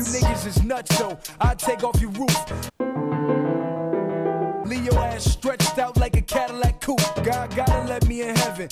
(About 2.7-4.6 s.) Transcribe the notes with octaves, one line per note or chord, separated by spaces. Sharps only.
C4
D3
D3
C4
E3
E3
E3
G3
E3
G4
G4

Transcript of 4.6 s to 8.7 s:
Leave your ass stretched out like a Cadillac coupe. God gotta let me in heaven.